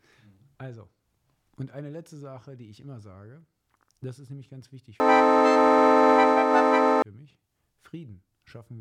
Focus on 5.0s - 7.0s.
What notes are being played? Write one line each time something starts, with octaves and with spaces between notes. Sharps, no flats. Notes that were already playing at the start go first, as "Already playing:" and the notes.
Already playing: C4 D#4 A4
G5 B5
A5 C6
G5 B5
E5 G5
F#5 A5
G5 B5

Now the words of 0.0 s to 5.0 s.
Also, und eine letzte Sache, die ich immer sage, das ist nämlich ganz wichtig